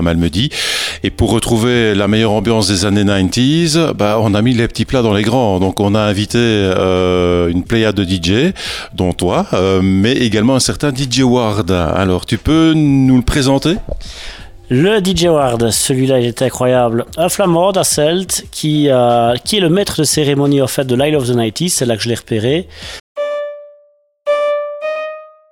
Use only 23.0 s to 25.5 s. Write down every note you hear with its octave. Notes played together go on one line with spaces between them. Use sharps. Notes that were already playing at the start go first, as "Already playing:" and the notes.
D5
D5
D#5